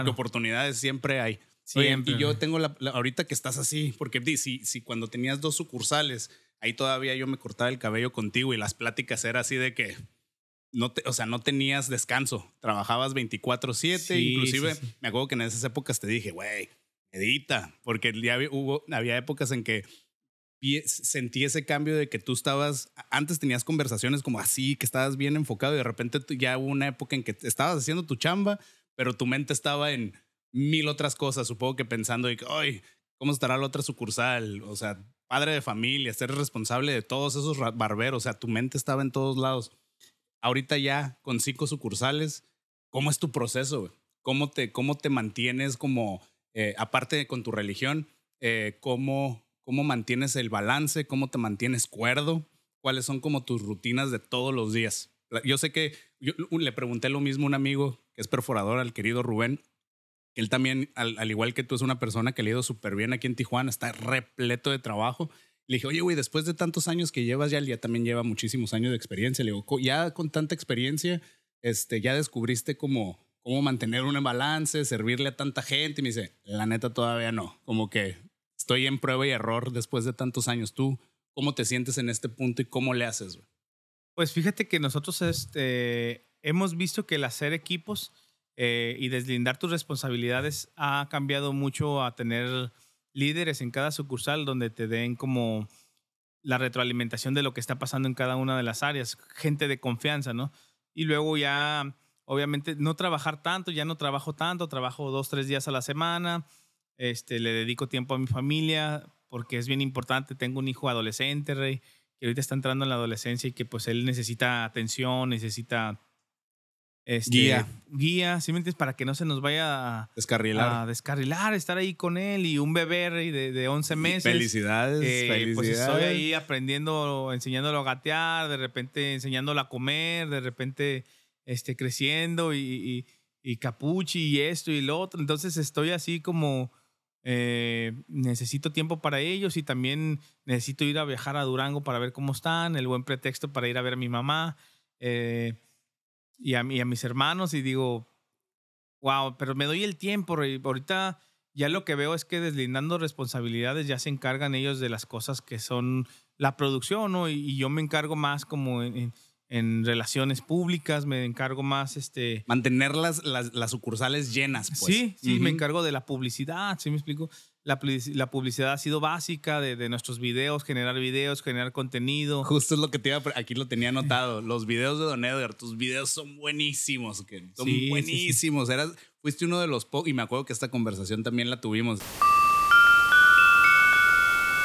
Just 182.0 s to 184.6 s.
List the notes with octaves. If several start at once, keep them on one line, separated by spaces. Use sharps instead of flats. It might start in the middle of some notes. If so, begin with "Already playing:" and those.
D6
F6
F6
F#6
E7
C#7
F#6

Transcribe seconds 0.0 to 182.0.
Porque oportunidades siempre hay. Siempre. Oye, y yo tengo la, la- ahorita que estás así, porque si, si cuando tenías dos sucursales, ahí todavía yo me cortaba el cabello contigo y las pláticas era así de que no te, o sea, no tenías descanso, trabajabas 24/7, Sí, inclusive sí, sí. me acuerdo que en esas épocas te dije, güey, medita, porque ya había- hubo, había épocas en que sentí ese cambio de que tú estabas, antes tenías conversaciones como así, que estabas bien enfocado y de repente ya hubo una época en que estabas haciendo tu chamba, pero tu mente estaba en mil otras cosas, supongo que pensando de ay, ¿cómo estará la otra sucursal? O sea, padre de familia, ser responsable de todos esos barberos, o sea, tu mente estaba en todos lados. Ahorita ya con cinco sucursales, ¿cómo es tu proceso? ¿Cómo te, cómo te mantienes como, eh, aparte de con tu religión, eh, cómo, cómo mantienes el balance, cómo te mantienes cuerdo, cuáles son como tus rutinas de todos los días? Yo sé que le pregunté lo mismo a un amigo que es perforador, al querido Rubén, que él también, al, al igual que tú, es una persona que le ha ido súper bien aquí en Tijuana, está repleto de trabajo. Le dije, oye, güey, después de tantos años que llevas, ya él ya también lleva muchísimos años de experiencia. Le digo, "Co- ya con tanta experiencia, este, ya descubriste cómo, cómo mantener un balance, servirle a tanta gente. Y me dice, la neta todavía no. Como que estoy en prueba y error después de tantos años. ¿Tú cómo te sientes en este punto y cómo le haces? Pues fíjate que nosotros este, hemos visto que el hacer equipos eh, y deslindar tus responsabilidades ha cambiado mucho a tener líderes en cada sucursal donde te den como la retroalimentación de lo que está pasando en cada una de las áreas, gente de confianza, ¿no? Y luego ya, obviamente no trabajar tanto, ya no trabajo tanto, trabajo dos, tres días a la semana, este, le dedico tiempo a mi familia porque es bien importante, tengo un hijo adolescente, Rey, que ahorita está entrando en la adolescencia y que pues él necesita atención, necesita este, Guía. Guía, ¿sí me entiendes? Para que no se nos vaya a, Descarrilar. a descarrilar, estar ahí con él y un bebé Rey, de, de 11 meses. Felicidades, Eh, felicidades. Pues estoy ahí aprendiendo, enseñándolo a gatear, de repente enseñándolo a comer, de repente este, creciendo y, y, y capuchi y esto y lo otro. Entonces estoy así como eh, necesito tiempo para ellos y también necesito ir a viajar a Durango para ver cómo están, el buen pretexto para ir a ver a mi mamá eh, y, a, a mis hermanos y digo, wow, pero me doy el tiempo. Ahorita ya lo que veo es que deslindando responsabilidades ya se encargan ellos de las cosas que son la producción, ¿no? Y, yo me encargo más como en- en relaciones públicas, me encargo más, este... Mantener las, las, las sucursales llenas, pues. sí, sí, Ujú. me encargo de la publicidad, ¿sí me explico? La, la publicidad ha sido básica de, de nuestros videos, generar videos, generar contenido. Justo es lo que te iba Aquí lo tenía anotado. Los videos de Don Edgar, tus videos son buenísimos. que Son Sí, sí, sí. buenísimos. Eras, fuiste uno de los pocos... Y me acuerdo que esta conversación también la tuvimos.